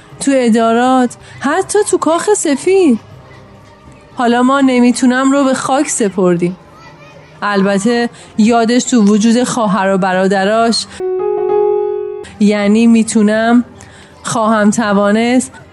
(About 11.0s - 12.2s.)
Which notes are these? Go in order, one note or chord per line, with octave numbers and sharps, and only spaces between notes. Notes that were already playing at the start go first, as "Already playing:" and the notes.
Already playing: F#4
G#4
F#4
G#4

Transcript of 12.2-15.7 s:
یعنی می‌تونم خواهم توانست